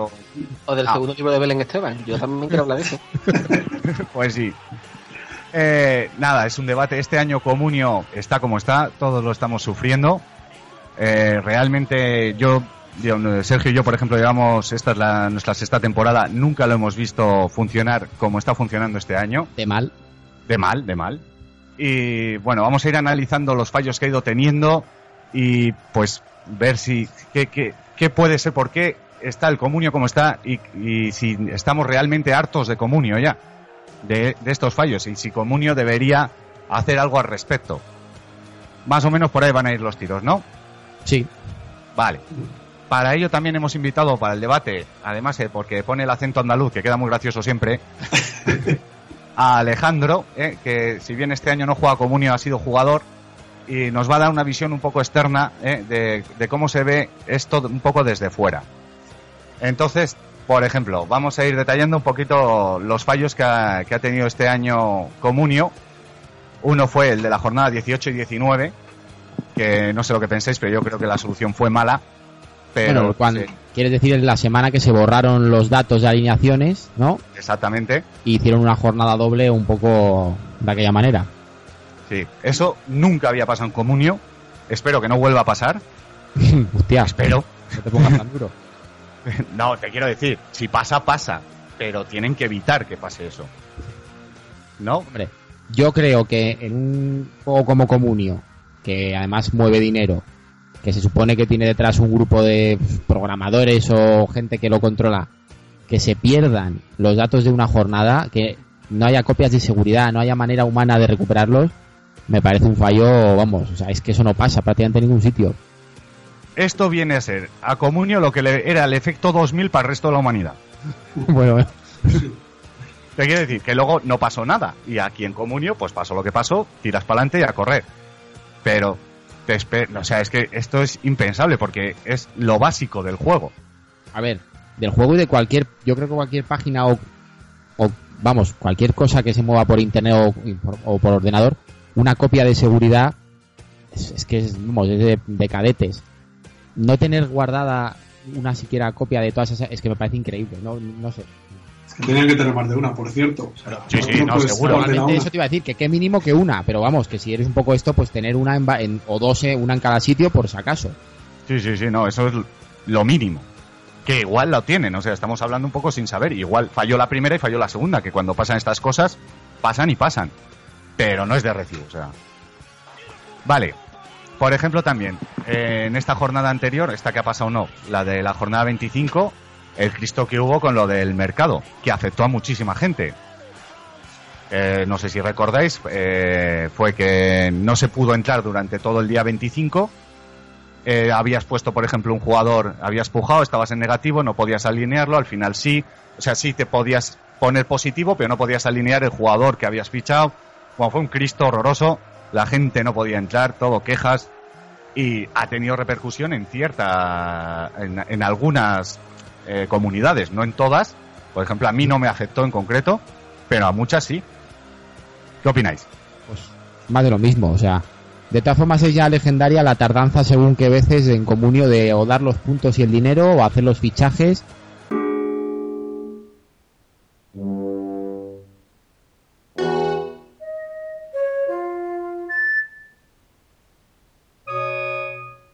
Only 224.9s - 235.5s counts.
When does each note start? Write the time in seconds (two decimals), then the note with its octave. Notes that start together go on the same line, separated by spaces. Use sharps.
224.91 A3 D4 F#4 G#4 D6
227.35 G2
229.58 E2 F#4
230.41 D#5
231.14 C#5
231.48 F4
232.29 A6
234.47 B2 C#5 D#6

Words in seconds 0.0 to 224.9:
o- O del Ah. segundo libro de Belén Esteban. Yo también quiero hablar de eso. Pues sí. Eh, nada, es un debate. Este año Comunio está como está, todos lo estamos sufriendo. Eh, realmente yo, yo, Sergio y yo, por ejemplo, llevamos, esta es la, nuestra sexta temporada, nunca lo hemos visto funcionar como está funcionando este año. De mal. De mal, de mal. Y bueno, vamos a ir analizando los fallos que ha ido teniendo y pues ver si qué, qué, qué puede ser, por qué está el comunio como está y, y si estamos realmente hartos de comunio ya, de, de estos fallos y si comunio debería hacer algo al respecto. Más o menos por ahí van a ir los tiros, ¿no? Sí. Vale. Para ello también hemos invitado para el debate, además eh, porque pone el acento andaluz, que queda muy gracioso siempre, a Alejandro, eh, que si bien este año no juega Comunio, ha sido jugador, y nos va a dar una visión un poco externa eh, de, de cómo se ve esto un poco desde fuera. Entonces, por ejemplo, vamos a ir detallando un poquito los fallos que ha, que ha tenido este año Comunio. Uno fue el de la jornada 18 y 19, que no sé lo que penséis, pero yo creo que la solución fue mala. Pero bueno, cuando, sí, quieres decir la semana que se borraron los datos de alineaciones, ¿no? exactamente. Y hicieron una jornada doble un poco de aquella manera. Sí, eso nunca había pasado en Comunio. Espero que no vuelva a pasar. Hostia, Espero. no te pongas tan duro. No, te quiero decir, si pasa, pasa. Pero tienen que evitar que pase eso. ¿No? Hombre, yo creo que en un juego como Comunio, que además mueve dinero, que se supone que tiene detrás un grupo de programadores o gente que lo controla, que se pierdan los datos de una jornada, que no haya copias de seguridad, no haya manera humana de recuperarlos, me parece un fallo, vamos, o sea, es que eso no pasa prácticamente en ningún sitio. Esto viene a ser a Comunio lo que le era el efecto 2000 para el resto de la humanidad. bueno, Te quiero decir que luego no pasó nada. Y aquí en Comunio, pues pasó lo que pasó, tiras para adelante y a correr. Pero, te o sea, es que esto es impensable porque es lo básico del juego. a ver, del juego y de cualquier, yo creo que cualquier página o, o, vamos, cualquier cosa que se mueva por internet o, o por ordenador, una copia de seguridad es, es que es, vamos, es de, de cadetes. No tener guardada una siquiera copia de todas esas, es que me parece increíble, no, no sé. Tenían que tener más de una, por cierto. O sea, Sí, sí, no, puedes seguro. eso te iba a decir, que qué mínimo que una, pero vamos, que si eres un poco esto, pues tener una en, va- en- o dos, eh, una en cada sitio por si acaso. Sí, sí, sí, no, eso es lo mínimo. Que igual lo tienen, o sea, estamos hablando un poco sin saber. Igual falló la primera y falló la segunda, que cuando pasan estas cosas, pasan y pasan. Pero no es de recibo, o sea. Vale. Por ejemplo, también, eh, en esta jornada anterior, esta que ha pasado no, la de la jornada 25, el Cristo que hubo con lo del mercado, que afectó a muchísima gente. Eh, no sé si recordáis, eh, fue que no se pudo entrar durante todo el día 25. Eh, habías puesto, por ejemplo, un jugador, habías pujado, estabas en negativo, no podías alinearlo, al final sí. O sea, sí te podías poner positivo, pero no podías alinear el jugador que habías fichado. Bueno, fue un Cristo horroroso, la gente no podía entrar, todo quejas. Y ha tenido repercusión en cierta, en, en algunas eh, comunidades, no en todas. Por ejemplo, a mí no me afectó en concreto, pero a muchas sí. ¿Qué opináis? Pues más de lo mismo, o sea, de todas formas es ya legendaria la tardanza según qué veces en comunio de o dar los puntos y el dinero o hacer los fichajes.